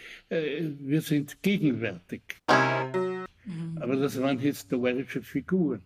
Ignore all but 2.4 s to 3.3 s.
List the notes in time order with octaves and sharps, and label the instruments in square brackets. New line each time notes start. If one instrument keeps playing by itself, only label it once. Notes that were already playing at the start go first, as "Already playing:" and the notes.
[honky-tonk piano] C3 [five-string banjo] D#3 G#3 C#4 E4
[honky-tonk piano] F#3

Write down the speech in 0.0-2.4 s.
Äh, wir sind gegenwärtig,